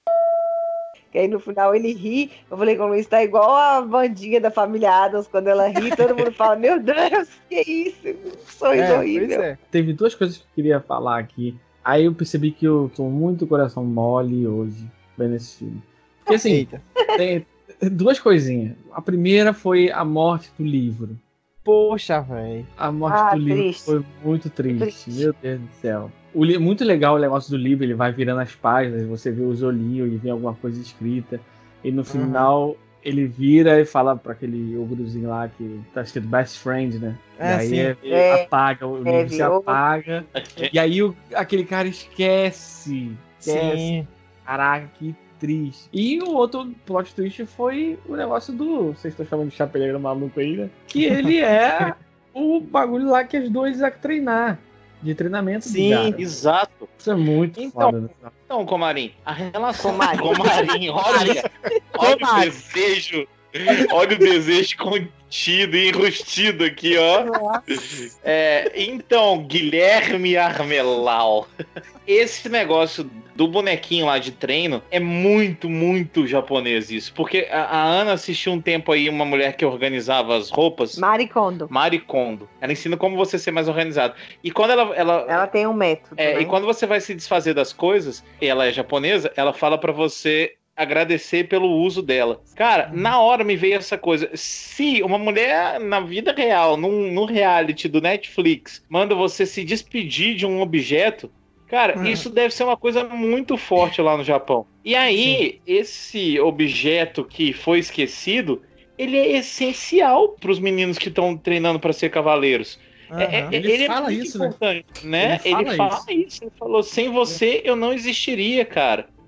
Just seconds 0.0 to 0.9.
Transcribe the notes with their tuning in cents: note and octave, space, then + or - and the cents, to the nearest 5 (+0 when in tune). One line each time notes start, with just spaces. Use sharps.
E5 +30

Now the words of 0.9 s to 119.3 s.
que aí no final ele ri. Eu falei com o Luiz, tá igual a bandinha da família Adams, quando ela ri, todo mundo fala, meu Deus, que isso? Um sorriso É, pois horrível. é. Teve duas coisas que eu queria falar aqui. Aí eu percebi que eu tô muito coração mole hoje vendo esse filme. Porque assim, Eita. tem duas coisinhas. A primeira foi a morte do livro. Poxa, velho. A morte Ah, do livro triste. foi muito triste. Triste. Meu Deus do céu. O li- muito legal o negócio do livro, ele vai virando as páginas, você vê os olhinhos e vê alguma coisa escrita. E no final ele vira e fala pra aquele ogrozinho lá que tá escrito best friend, né? É, e aí sim. é- É. apaga, o É, livro se virou- apaga. E aí o- aquele cara esquece. Esquece. Sim. Caraca, que triste. E o outro plot twist foi o negócio do. Vocês estão chamando de chapeleiro maluco aí, né? Que ele é o bagulho lá que as duas a treinar. De treinamento Sim. Exato. Isso é muito Então, foda. né? Então, Comarim, a relação Comarim. Comarim, olha, olha o desejo, olha o desejo contido e enrustido aqui, ó. É, então, Guilherme Armelau, esse negócio do bonequinho lá de treino é muito, muito japonês isso, porque a, a Ana assistiu um tempo aí uma mulher que organizava as roupas, Maricondo. Mari Kondo. Ela ensina como você ser mais organizado. E quando ela, ela, Ela tem um método. é, né? e quando você vai se desfazer das coisas, e ela é japonesa, ela fala pra você agradecer pelo uso dela. Cara, na hora me veio essa coisa. Se uma mulher na vida real, num, num reality do Netflix, manda você se despedir de um objeto, cara, Uhum. isso deve ser uma coisa muito forte lá no Japão. E aí, esse objeto que foi esquecido, ele é essencial pros meninos que estão treinando pra ser cavaleiros. É- é- Aham. Ele é fala muito isso, né? importante, né? Ele Ele fala fala, isso. Ele falou: sem você eu não existiria, cara.